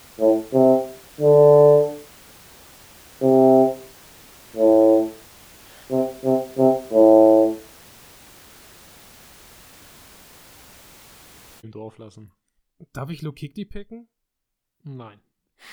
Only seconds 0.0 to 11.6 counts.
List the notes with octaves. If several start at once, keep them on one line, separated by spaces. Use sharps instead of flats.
A2
C3
D3
C3
A2
C3
C3
C3
A2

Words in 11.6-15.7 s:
im Dorf lassen. Darf ich Lokikdi picken? Nein.